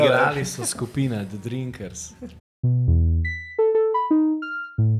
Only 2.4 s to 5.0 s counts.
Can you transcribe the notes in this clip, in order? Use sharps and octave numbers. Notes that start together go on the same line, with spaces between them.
B2
E2
B6
A4
A4
B5
D#4
F6
A2